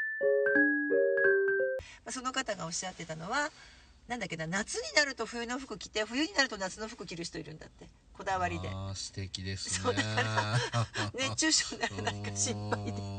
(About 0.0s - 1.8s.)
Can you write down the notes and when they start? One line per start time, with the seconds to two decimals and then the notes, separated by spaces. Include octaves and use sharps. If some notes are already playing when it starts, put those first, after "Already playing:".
Already playing: A6
0.21 G#4 C#5
0.46 G6
0.55 D4 G#6
0.90 G4 A#4 C#5
1.17 G#6
1.24 G4 G6
1.48 G6
1.60 C5